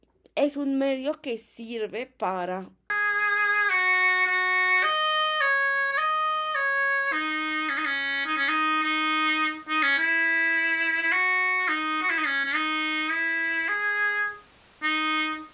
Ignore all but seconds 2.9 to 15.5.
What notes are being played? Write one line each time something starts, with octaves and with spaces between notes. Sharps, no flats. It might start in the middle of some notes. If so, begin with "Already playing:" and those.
Already playing: G#4
F#4
F#4
D#5
C#5
C#5
D#5
C#5
D#4
C#4
D#4
C#4
D#4
C#4
D#4
D#4
D#4
C#4
E4
E4
F#4
D#4
F#4
E4
D#4
C#4
C#4
D#4
E4
G#4
D#4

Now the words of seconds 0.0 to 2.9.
es un medio que sirve para